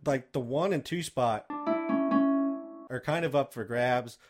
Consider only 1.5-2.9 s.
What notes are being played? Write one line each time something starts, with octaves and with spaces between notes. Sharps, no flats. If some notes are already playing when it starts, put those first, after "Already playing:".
Already playing: D4
E4
C#4
C#4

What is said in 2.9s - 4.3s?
are kind of up for grabs.